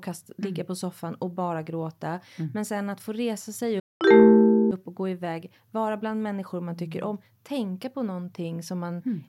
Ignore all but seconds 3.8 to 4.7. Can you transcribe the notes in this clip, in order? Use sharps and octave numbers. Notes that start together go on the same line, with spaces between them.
A3 E4 G4 A#4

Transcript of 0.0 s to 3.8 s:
kasta, ligga på soffan och bara gråta. Men sen att få resa sig